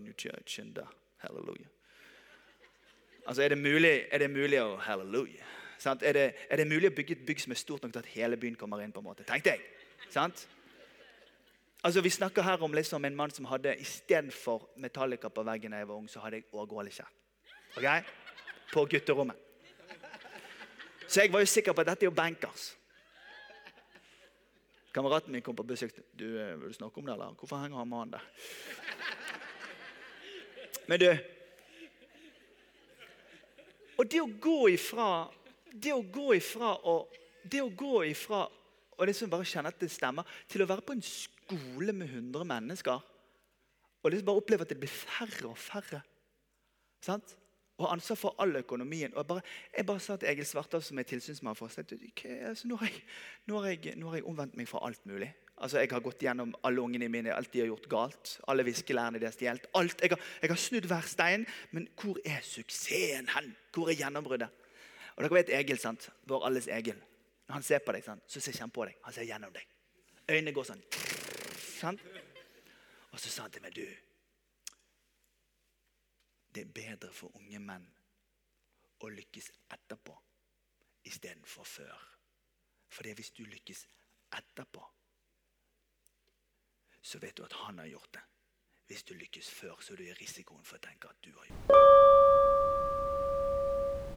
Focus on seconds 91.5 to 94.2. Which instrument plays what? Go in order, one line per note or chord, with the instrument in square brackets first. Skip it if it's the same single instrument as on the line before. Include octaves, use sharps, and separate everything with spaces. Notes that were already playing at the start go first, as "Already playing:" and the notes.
[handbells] C#5 D6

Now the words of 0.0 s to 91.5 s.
new church and uh, hallelujah. Altså, Er det mulig, er det mulig å halleluja? Er det, er det, mulig å bygge et bygg som er stort nok til at hele byen kommer inn? på en måte? Tenkte jeg. Sant? Altså, Vi snakker her om liksom en mann som hadde istedenfor Metallica på veggen da jeg var ung, så hadde jeg årgålekjær. Okay? På gutterommet. Så jeg var jo sikker på at dette er jo bankers. Kameraten min kom på besøk. Du, eh, vil du snakke om det, eller? Hvorfor henger han mannen der? Men du Og det å gå ifra Det å gå ifra og det å gå ifra og liksom bare kjenne at det stemmer, til å være på en skole med 100 mennesker og liksom bare oppleve at det blir færre og færre. Sant? Og ansvar for all økonomien. Og jeg bare, jeg bare sa til Egil Svartdal, som er tilsynsmann for oss, altså, nå, har jeg, nå, nå har jeg omvendt meg fra alt mulig. Altså, Jeg har gått gjennom alle ungene mine, alt de har gjort galt. Alle viskelærerne de har stjålet. alt. Jeg har, jeg har snudd hver stein. Men hvor er suksessen hen? Hvor er gjennombruddet? Og dere vet Egil, sant? vår alles Egil. Når han ser på deg, sant? så ser han på deg. Han ser gjennom deg. Øynene går sånn. Sant? Og så sa han til meg, du Det er bedre for unge menn å lykkes etterpå istedenfor før. For hvis du lykkes etterpå, så vet du at han har gjort det. Hvis du lykkes før, så er du i risikoen for å tenke at du har